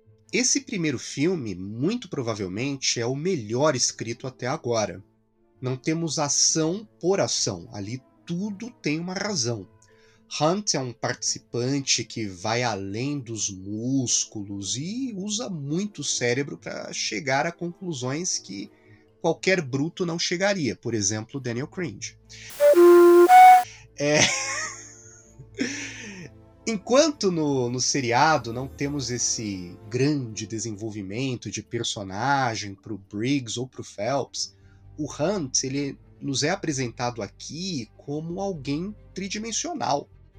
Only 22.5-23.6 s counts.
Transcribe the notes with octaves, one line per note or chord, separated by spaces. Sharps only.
D5
F4
F#5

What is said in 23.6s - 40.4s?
É... Enquanto no, no seriado não temos esse grande desenvolvimento de personagem para o Briggs ou para o Phelps, o Hunt ele nos é apresentado aqui como alguém tridimensional.